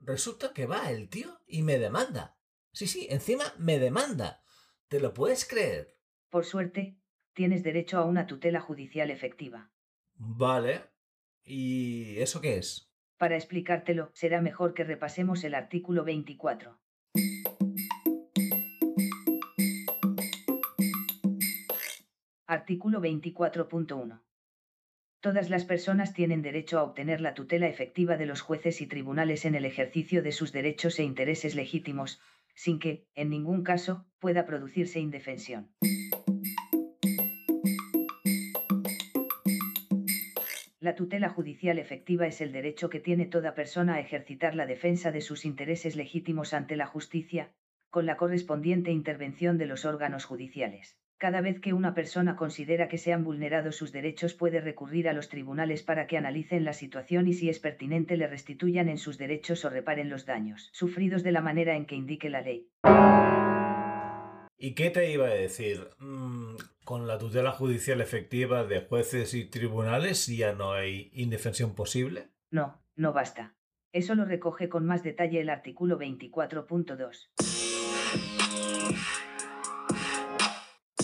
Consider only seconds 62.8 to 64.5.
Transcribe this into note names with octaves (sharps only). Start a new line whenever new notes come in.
A2 G3 G#3 F#4